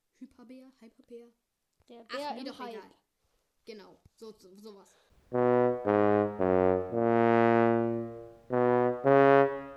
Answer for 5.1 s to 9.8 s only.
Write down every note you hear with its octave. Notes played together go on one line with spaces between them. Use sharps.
B2
G#2
F#2
A#2
B2
C#3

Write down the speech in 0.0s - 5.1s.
Hyperbär? Hyperbär? Der Ach, Bär mir im doch Hype. egal. Genau, so, so sowas.